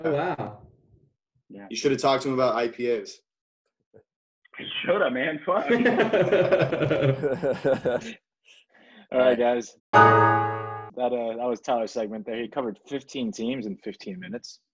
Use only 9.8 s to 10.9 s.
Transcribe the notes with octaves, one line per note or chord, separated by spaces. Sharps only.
A2 G#4 C#5 A#5 D#6 F#6